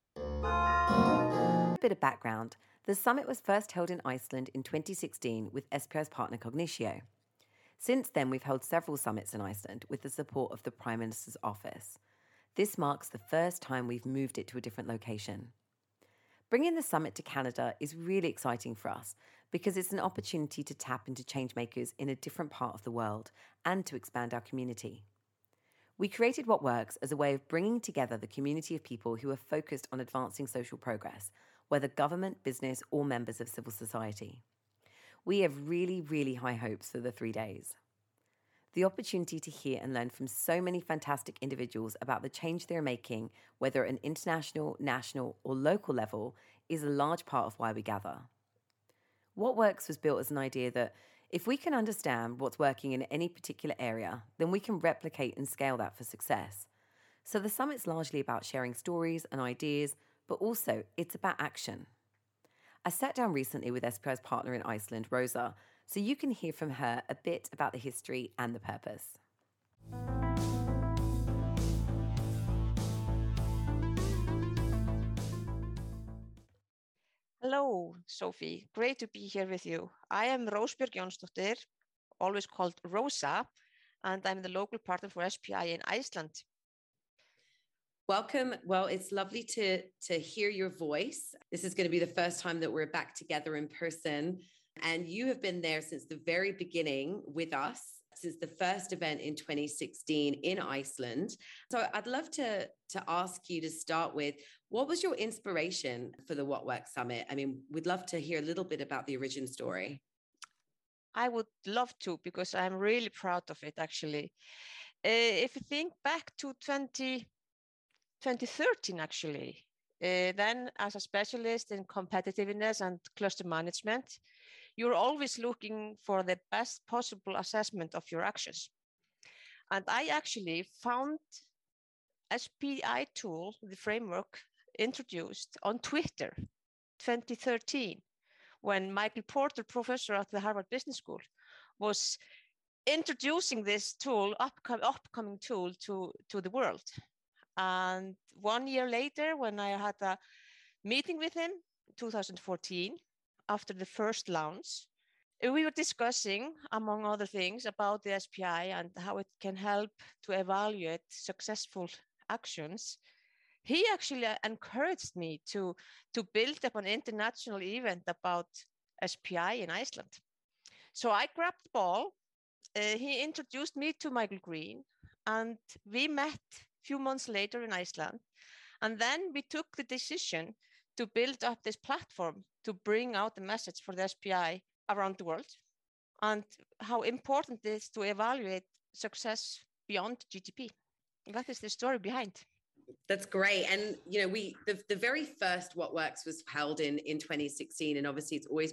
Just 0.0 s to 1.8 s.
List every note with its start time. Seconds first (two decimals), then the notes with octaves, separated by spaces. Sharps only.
0.17 D2
0.43 F4 A4 G#5 D#6 F#6
0.66 F6 A#6
0.88 F#1 G2 A#3 C4 F#4 C5
1.06 B2 D#4 A#5
1.30 D3 F3 A#3 G#4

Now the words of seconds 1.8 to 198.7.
bit of background, the summit was first held in Iceland in 2016 with SPI's partner Cognitio. Since then, we've held several summits in Iceland with the support of the Prime Minister's office. This marks the first time we've moved it to a different location. Bringing the summit to Canada is really exciting for us because it's an opportunity to tap into changemakers in a different part of the world and to expand our community. We created What Works as a way of bringing together the community of people who are focused on advancing social progress, whether government, business, or members of civil society. We have really, really high hopes for the three days. The opportunity to hear and learn from so many fantastic individuals about the change they're making, whether at an international, national, or local level, is a large part of why we gather. What Works was built as an idea that if we can understand what's working in any particular area, then we can replicate and scale that for success. So the summit's largely about sharing stories and ideas, but also it's about action. I sat down recently with SPI's partner in Iceland, Rosa, so you can hear from her a bit about the history and the purpose. Hello, Sophie. Great to be here with you. I am Rósbjörg Jónsdóttir, always called Rosa, and I'm the local partner for SPI in Iceland. Welcome. Well, it's lovely to to hear your voice. This is going to be the first time that we're back together in person, and you have been there since the very beginning with us, since the first event in 2016 in Iceland. So I'd love to to ask you to start with what was your inspiration for the What Works Summit? I mean, we'd love to hear a little bit about the origin story. I would love to because I'm really proud of it actually. Uh, if you think back to 20 2013 actually. Uh, then as a specialist in competitiveness and cluster management, you're always looking for the best possible assessment of your actions. And I actually found SPI tool, the framework introduced on Twitter 2013, when Michael Porter, professor at the Harvard Business School, was introducing this tool, upcoming, upcoming tool to, to the world. And one year later, when I had a meeting with him, 2014, after the first launch, we were discussing, among other things, about the SPI and how it can help to evaluate successful actions. He actually encouraged me to, to build up an international event about SPI in Iceland. So I grabbed the ball. Uh, he introduced me to Michael Green, and we met few months later in Iceland. And then we took the decision to build up this platform to bring out the message for the SPI around the world and how important it is to evaluate success beyond GDP. That is the story behind. That's great. And you know, we the, the very first What Works was held in in 2016, and obviously it's always